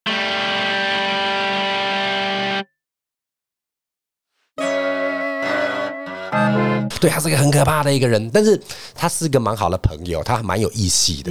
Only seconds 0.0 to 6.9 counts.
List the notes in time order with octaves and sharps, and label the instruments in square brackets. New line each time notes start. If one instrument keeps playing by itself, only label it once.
[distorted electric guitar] G3 A3
[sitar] F#2 C#5 D#5 [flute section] C#4 E5
[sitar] G2 B2
F#2
[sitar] D#2 [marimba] C3 G#3 D#5 [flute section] A5 D#6 G6
[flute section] F4 A4 C5